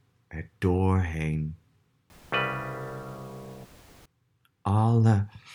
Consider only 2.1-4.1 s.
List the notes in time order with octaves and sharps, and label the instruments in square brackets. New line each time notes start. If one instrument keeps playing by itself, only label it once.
[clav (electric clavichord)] C2 C#3 G3 B4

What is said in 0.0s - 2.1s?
er doorheen.